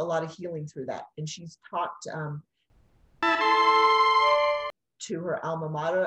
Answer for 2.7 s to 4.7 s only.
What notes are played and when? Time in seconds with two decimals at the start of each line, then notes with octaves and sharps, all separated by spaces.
3.23 E4 A5
3.41 A4 C6
4.21 D5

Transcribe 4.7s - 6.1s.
to her alma mater